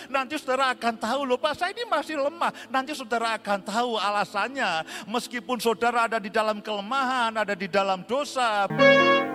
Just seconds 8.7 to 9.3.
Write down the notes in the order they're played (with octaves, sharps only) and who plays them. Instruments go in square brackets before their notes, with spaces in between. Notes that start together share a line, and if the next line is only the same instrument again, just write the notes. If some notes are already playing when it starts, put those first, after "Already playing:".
Already playing: [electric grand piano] D#3 A3
[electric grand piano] C4 [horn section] C#5
[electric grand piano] F4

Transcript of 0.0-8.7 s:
Nanti saudara akan tahu. Lupa saya ini masih lemah. Nanti saudara akan tahu alasannya. Meskipun saudara ada di dalam kelemahan, ada di dalam dosa.